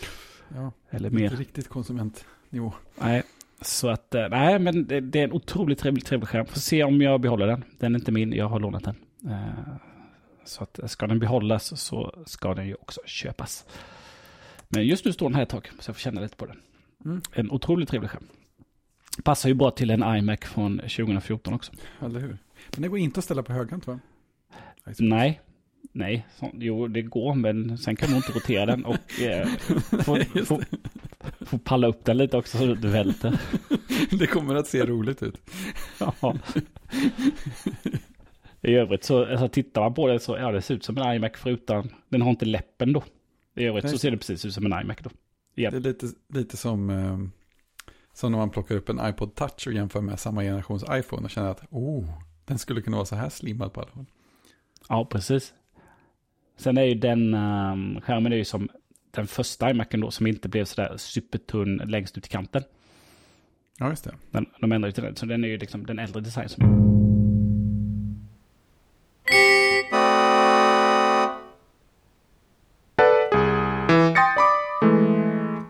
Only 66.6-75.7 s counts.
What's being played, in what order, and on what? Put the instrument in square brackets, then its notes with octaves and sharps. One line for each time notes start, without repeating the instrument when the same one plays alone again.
[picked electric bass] A#1 G#2
[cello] C4 G4 [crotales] B6 C#7
[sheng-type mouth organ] A3 C4 F#4 D5 B5 D#6
[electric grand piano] A4 B4 D5 F#5 A5
C2 G#4
E3
G5 C6 D#6 A6 A#6 C#7
D5 B5 D6
E3 G#3 A3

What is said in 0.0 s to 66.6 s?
Ja, eller mer. mer. riktigt konsumentnivå. Nej, så att, eh, nej men det, det är en otroligt trevlig, trevlig skärm. Får se om jag behåller den. Den är inte min, jag har lånat den. Eh, så att ska den behållas så ska den ju också köpas. Men just nu står den här ett tag, så jag får känna lite på den. Mm. En otroligt trevlig skärm. Passar ju bra till en iMac från 2014 också. Eller hur? Men det går inte att ställa på högkant va? Nej. Nej, så, jo det går men sen kan du inte rotera den och eh, få, få, få palla upp den lite också så du välter. det kommer att se roligt ut. Ja. I övrigt så alltså, tittar man på det så ja, det ser ut som en iMac förutom den har inte läppen då. I övrigt Nej. så ser det precis ut som en iMac då. Igen. Det är lite, lite som, eh, som när man plockar upp en iPod Touch och jämför med samma generations iPhone och känner att oh, den skulle kunna vara så här slimmad på alla håll. Ja, precis. Sen är ju den um, skärmen är ju som den första iMacen då som inte blev sådär supertunn längst ut i kanten. Ja, just det. Den, de ändrade ju till den, så den är ju liksom den äldre designen som